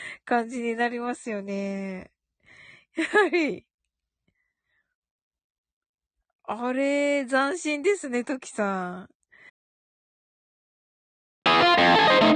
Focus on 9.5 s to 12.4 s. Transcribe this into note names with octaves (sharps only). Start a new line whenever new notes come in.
E3 G#4
F4
F2
A4 G#5
C5 D#5
A3 D#4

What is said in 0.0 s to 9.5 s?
感じになりますよね。はい。あれ、斬新ですね、トキさん。